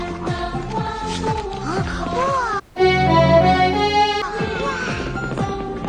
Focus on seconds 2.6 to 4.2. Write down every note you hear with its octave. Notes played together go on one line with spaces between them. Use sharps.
D#2 C#3 F#3 F#4
E4
F#4
G#4